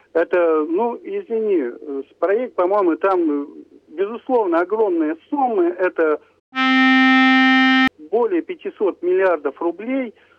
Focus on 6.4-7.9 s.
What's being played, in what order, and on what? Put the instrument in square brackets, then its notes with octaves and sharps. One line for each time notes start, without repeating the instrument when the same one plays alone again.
[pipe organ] C4